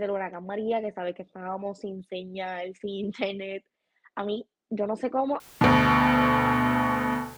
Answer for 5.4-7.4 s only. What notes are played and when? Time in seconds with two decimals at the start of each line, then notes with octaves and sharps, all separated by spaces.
5.61 D2 B2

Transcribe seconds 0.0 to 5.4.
del huracán María, que sabe que estábamos sin señal, sin internet, a mí, yo no sé cómo,